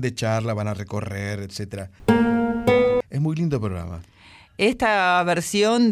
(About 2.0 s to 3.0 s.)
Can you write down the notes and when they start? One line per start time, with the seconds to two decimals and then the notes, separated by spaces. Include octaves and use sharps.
2.08 A#3
2.67 B3